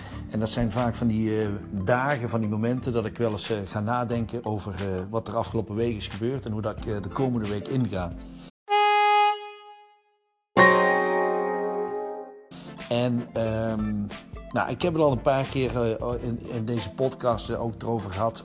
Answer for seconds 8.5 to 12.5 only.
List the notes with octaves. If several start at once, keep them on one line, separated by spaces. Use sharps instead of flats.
G#4
F#3 C4 C#4 D#4 G#4 C6 C#6 A#6